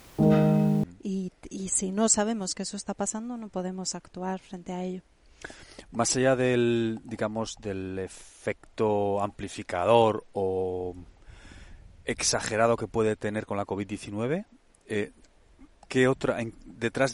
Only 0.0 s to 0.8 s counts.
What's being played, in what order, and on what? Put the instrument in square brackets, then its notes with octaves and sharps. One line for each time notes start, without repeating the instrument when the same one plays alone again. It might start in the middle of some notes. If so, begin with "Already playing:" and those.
[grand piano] D#3 G#3 D#4 A#4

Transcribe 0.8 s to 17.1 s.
y, y si no sabemos que eso está pasando, no podemos actuar frente a ello. Más allá del, digamos, del efecto amplificador o exagerado que puede tener con la COVID-19, eh, ¿qué otra, detrás